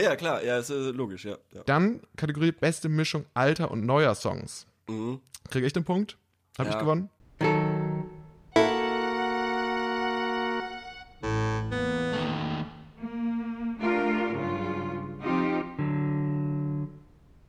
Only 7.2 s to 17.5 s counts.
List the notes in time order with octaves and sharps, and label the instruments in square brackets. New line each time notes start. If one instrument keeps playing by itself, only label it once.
[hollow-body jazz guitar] D#3 F#3 A4
[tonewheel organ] A#3 F#4 A#4 [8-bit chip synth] E4 [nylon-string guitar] A4 [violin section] F#5
[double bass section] A1 [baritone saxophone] A2
[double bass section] E2 A#3 [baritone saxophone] B3
[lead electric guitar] D#3 A3
[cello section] A#3
A3 D4 F4 G4 A#4
G2 C#3 F#3 F4
F3 C4 D#4 F4 G4
[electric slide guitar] D3 F#3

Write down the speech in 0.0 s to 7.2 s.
Ja, ja, klar, ja, ist äh, logisch, ja. ja. Dann Kategorie beste Mischung alter und neuer Songs. Kriege ich den Punkt? Habe ich ja, gewonnen.